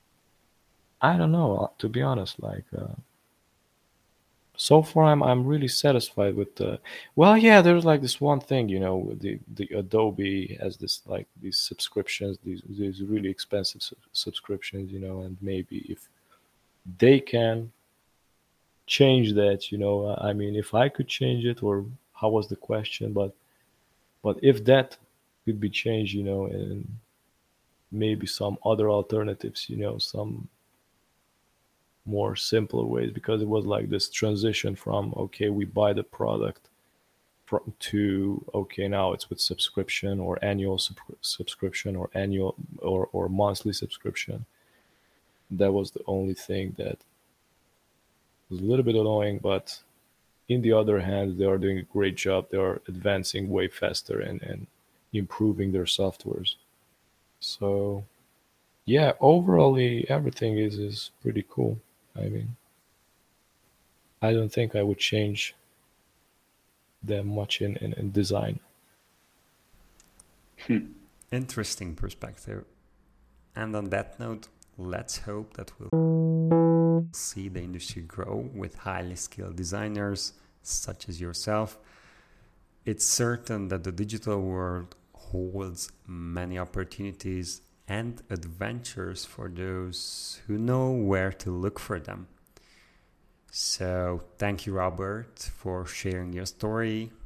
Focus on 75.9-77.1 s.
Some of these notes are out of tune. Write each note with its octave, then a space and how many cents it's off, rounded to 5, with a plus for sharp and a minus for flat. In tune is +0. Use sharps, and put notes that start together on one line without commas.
E3 -30
E3 +5